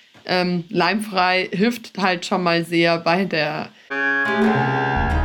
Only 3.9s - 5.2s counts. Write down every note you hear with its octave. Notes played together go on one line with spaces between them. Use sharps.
C#3
G#3 A3 G4
C#2 G#4 A4 C#5
C3
D1 D#2
D#3 G#3 D#4